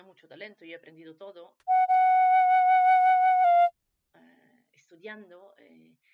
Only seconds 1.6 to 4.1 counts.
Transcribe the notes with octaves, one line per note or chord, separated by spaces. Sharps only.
F#5
F#5
F5